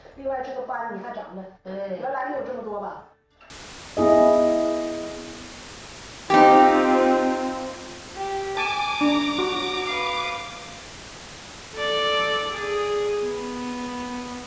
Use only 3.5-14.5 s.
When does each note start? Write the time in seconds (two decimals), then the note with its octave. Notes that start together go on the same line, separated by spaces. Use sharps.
3.97 B3 E4 G#4 D#5
6.30 C4 D#4 F4 G4
8.15 G4
8.57 G#5 A5 D6
9.01 D4 A#5
9.39 F#4
9.85 B4 F5
11.73 A4 D5
12.51 G#4
13.23 B3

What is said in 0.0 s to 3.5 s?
另外这个斑，你看长的，对，原来没有这么多吧？